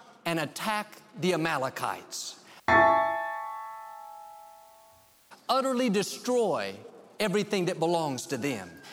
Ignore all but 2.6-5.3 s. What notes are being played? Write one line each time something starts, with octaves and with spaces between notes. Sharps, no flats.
E5 G#5 A5 C#6 A6 C7